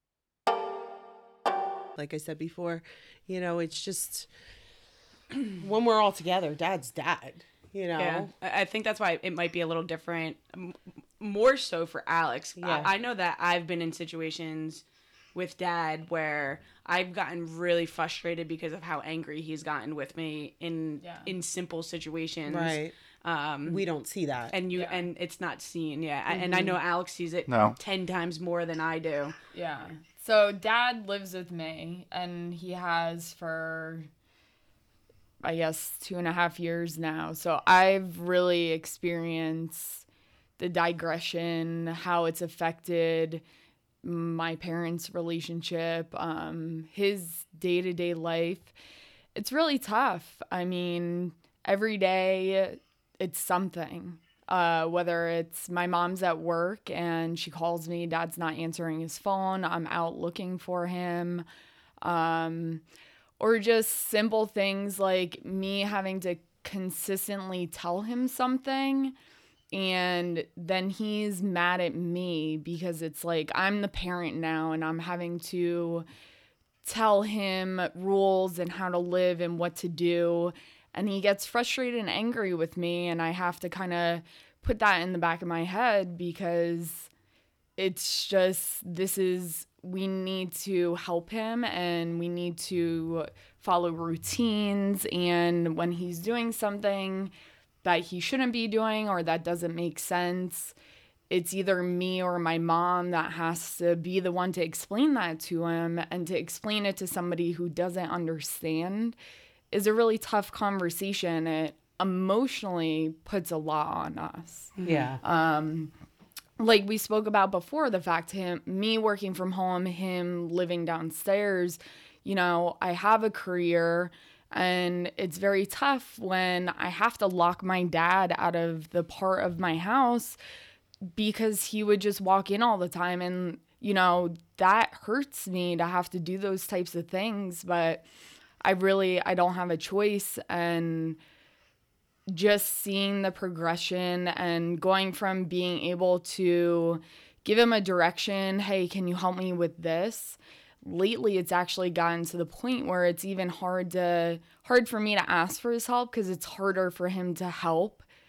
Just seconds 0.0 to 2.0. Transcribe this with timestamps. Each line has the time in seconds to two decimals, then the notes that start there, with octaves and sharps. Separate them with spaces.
0.47 G3 A#3 A4
1.46 F#3 G3 G4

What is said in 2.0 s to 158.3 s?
Like I said before, you know, it's just when we're all together, Dad's dad. You know, Yeah, I think that's why it might be a little different, more so for Alex. Yeah. I, I know that I've been in situations with Dad where I've gotten really frustrated because of how angry he's gotten with me in Yeah. in simple situations. right? Um, We don't see that. and you Yeah. and it's not seen. Yeah, I and I know Alex sees it No. ten times more than I do. Yeah. So dad lives with me and he has for I guess two and a half years now. So I've really experienced the digression, how it's affected my parents' relationship, um, his day to day life. It's really tough. I mean, every day it's something. Uh, whether it's my mom's at work and she calls me, dad's not answering his phone, I'm out looking for him. Um, or just simple things like me having to consistently tell him something and then he's mad at me because it's like I'm the parent now and I'm having to tell him rules and how to live and what to do. And he gets frustrated and angry with me. And I have to kind of put that in the back of my head because it's just this is we need to help him and we need to follow routines. And when he's doing something that he shouldn't be doing or that doesn't make sense. It's either me or my mom that has to be the one to explain that to him and to explain it to somebody who doesn't understand is a really tough conversation. It emotionally puts a lot on us. Yeah. Um like we spoke about before the fact him me working from home him living downstairs you know i have a career and it's very tough when i have to lock my dad out of the part of my house because he would just walk in all the time. And you know that hurts me to have to do those types of things but i really i don't have a choice. And just seeing the progression and going from being able to give him a direction hey can you help me with this lately it's actually gotten to the point where it's even hard to hard for me to ask for his help because it's harder for him to help